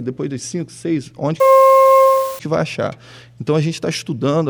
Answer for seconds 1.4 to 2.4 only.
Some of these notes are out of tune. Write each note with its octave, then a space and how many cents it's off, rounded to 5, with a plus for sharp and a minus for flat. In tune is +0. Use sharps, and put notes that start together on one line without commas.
C5 +35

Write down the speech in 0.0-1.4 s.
depois dos cinco, seis, onde